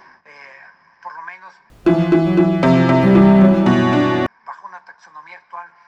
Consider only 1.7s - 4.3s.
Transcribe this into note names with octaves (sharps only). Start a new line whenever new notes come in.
E3 F3
E3
F#3
E3
C3 F3
C3
G3
E3
F#3
B2
D4